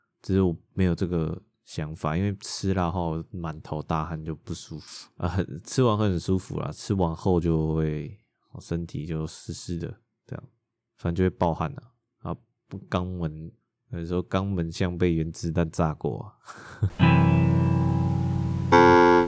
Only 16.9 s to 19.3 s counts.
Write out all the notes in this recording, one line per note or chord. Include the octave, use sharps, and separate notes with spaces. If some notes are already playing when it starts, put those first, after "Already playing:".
F#2 C3 E3
F2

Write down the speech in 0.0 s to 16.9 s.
只是我没有这个想法，因为吃辣后满头大汗就不舒服啊，很吃完会很舒服啦，吃完后就会身体就湿湿的，这样，反正就会爆汗了啊，不肛门有时候肛门像被原子弹炸过啊，